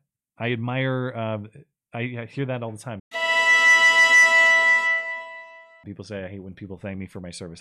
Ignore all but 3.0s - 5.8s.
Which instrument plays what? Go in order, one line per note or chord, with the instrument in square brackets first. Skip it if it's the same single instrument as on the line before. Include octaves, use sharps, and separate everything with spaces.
[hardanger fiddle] E5 B5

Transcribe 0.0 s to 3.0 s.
I admire. Uh, I, I hear that all the time.